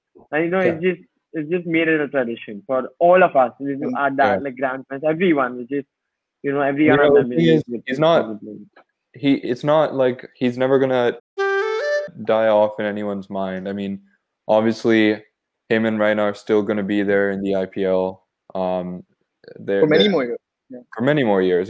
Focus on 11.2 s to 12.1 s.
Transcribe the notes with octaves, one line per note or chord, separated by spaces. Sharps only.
G4
A4
D5